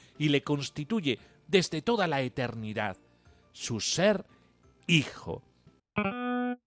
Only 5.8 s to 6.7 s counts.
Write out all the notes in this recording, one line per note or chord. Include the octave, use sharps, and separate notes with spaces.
G#3
G3
B3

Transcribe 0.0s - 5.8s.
y le constituye desde toda la eternidad, su ser hijo.